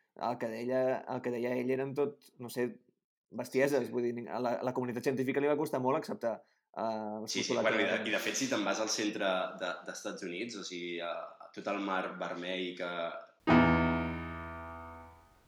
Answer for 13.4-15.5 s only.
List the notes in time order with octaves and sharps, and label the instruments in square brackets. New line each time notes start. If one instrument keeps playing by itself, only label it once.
[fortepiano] E2 E3 D#4